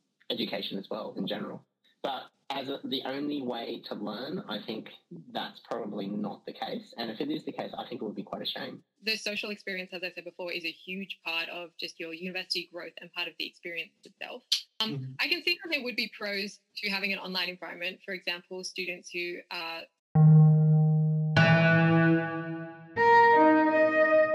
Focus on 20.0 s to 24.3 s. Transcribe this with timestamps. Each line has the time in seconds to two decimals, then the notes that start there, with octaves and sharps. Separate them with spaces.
20.15 D#3
21.37 E3
22.97 A#4
23.34 D#4
23.71 D#5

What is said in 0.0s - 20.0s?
education as well in general. But as a, the only way to learn, I think that's probably not the case. And if it is the case, I think it would be quite a shame. The social experience, as I said before, is a huge part of just your university growth and part of the experience itself. Um, mm-hmm. I can see how there would be pros to having an online environment. For example, students who are